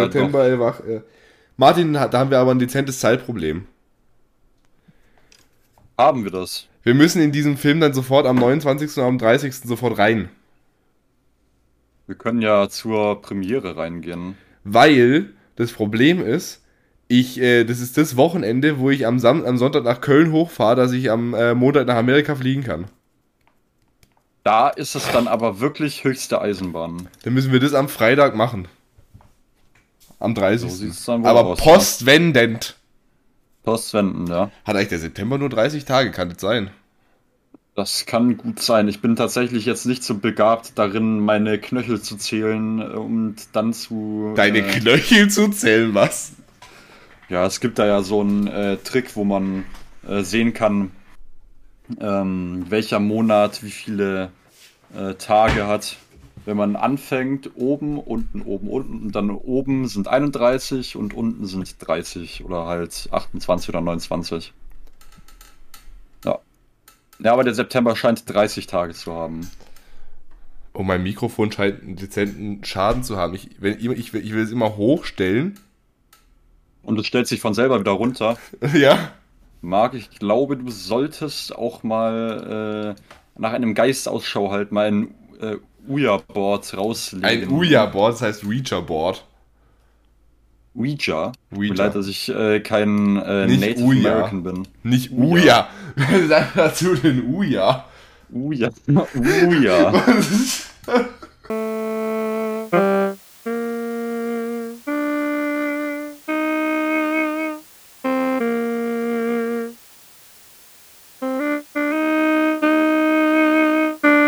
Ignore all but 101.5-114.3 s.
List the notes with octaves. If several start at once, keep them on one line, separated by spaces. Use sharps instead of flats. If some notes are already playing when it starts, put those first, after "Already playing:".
Already playing: A3
F3
G3
A#3
D4
D#4
C4
A#3
C4
D4
D4
D#4
D#4
D4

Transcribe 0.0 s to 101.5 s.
ja, September. Äh, wach, äh. Martin, da haben wir aber ein dezentes Zeitproblem. Haben wir das? Wir müssen in diesem Film dann sofort am 29. und am 30. sofort rein. Wir können ja zur Premiere reingehen. Weil das Problem ist, ich, äh, das ist das Wochenende, wo ich am, Sam am Sonntag nach Köln hochfahre, dass ich am äh, Montag nach Amerika fliegen kann. Da ist es dann aber wirklich höchste Eisenbahn. Dann müssen wir das am Freitag machen. Am 30. So Aber aus, postwendend. Postwenden, ja. Hat eigentlich der September nur 30 Tage, kann das sein? Das kann gut sein. Ich bin tatsächlich jetzt nicht so begabt darin, meine Knöchel zu zählen äh, und dann zu. Deine äh, Knöchel zu zählen, was? Ja, es gibt da ja so einen äh, Trick, wo man äh, sehen kann, ähm, welcher Monat wie viele äh, Tage hat. Wenn man anfängt, oben, unten, oben, unten, und dann oben sind 31 und unten sind 30 oder halt 28 oder 29. Ja. Ja, aber der September scheint 30 Tage zu haben. Oh, mein Mikrofon scheint einen dezenten Schaden zu haben. Ich, wenn, ich, ich, will- es immer hochstellen. Und es stellt sich von selber wieder runter. ja. Marc, ich glaube, du solltest auch mal äh, nach einem Geist Ausschau halten, mal ein äh, Ouija-Board rauslegen. Ein Ouija-Board, das heißt Ouija-Board. Ouija. Ouija. Leid, dass ich äh, kein äh, Native Ouija. American bin. Nicht Ouija. Sag dazu den Ouija. Ouija. Ouija.